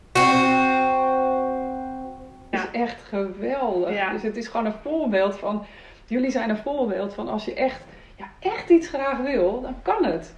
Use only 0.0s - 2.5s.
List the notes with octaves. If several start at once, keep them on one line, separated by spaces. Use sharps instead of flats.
C4 F#4